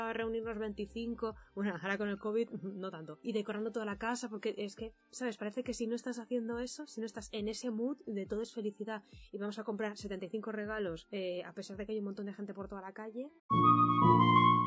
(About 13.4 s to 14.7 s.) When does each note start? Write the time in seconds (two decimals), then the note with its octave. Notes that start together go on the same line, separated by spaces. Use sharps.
13.50 A#2 F3 A3 D4 F4 C#6
13.63 D#6
13.75 D#6
13.88 C#6
14.01 A#2 F3 A3 D4 F4 B5
14.19 C6
14.35 C#6